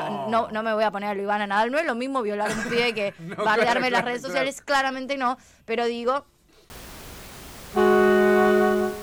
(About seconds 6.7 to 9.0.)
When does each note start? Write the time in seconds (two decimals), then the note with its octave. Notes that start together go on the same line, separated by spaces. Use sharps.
7.74 G#3 F#4